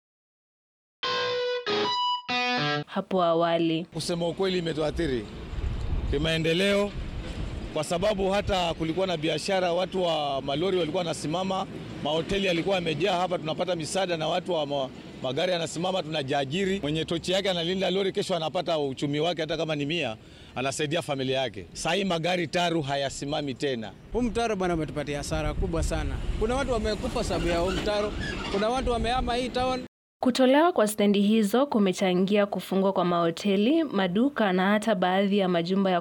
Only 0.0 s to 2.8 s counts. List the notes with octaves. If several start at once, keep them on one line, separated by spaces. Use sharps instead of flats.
B4 C6
A2 G#4
B5
B3
D3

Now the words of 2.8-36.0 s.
hapo awali. Kusema ukweli, imetuathiri kimaendeleo, kwa sababu hata kulikuwa na biashara, watu wa malori walikuwa wanasimama, mahoteli yalikuwa yamejaa hapa, tunapata misaada na watu wa ma magari yanasimama, tunajiajiri. Mwenye tochi yake analinda lori, kesho anapata uchumi wake, hata kama ni mia, anasaidia familia yake. Saa hii magari Taru hayasimami tena. Huu mtaro bwana umetupatia hasara kubwa sana. Kuna watu wamekufa sababu ya huu mtaro, kuna watu wamehama hii town. Kutolewa kwa stendi hizo kumechangia kufungwa kwa mahoteli, maduka na hata baadhi ya majumba ya